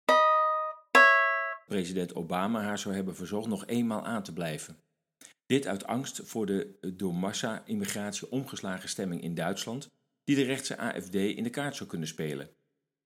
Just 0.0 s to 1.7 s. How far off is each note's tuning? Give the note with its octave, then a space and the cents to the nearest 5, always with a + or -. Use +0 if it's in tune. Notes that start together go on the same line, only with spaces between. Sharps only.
D#5 +0 B5 -30
C#5 -15 E5 +0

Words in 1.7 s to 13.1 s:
president Obama haar zou hebben verzocht nog eenmaal aan te blijven. Dit uit angst voor de door massa-immigratie omgeslagen stemming in Duitsland, die de rechtse AFD in de kaart zou kunnen spelen.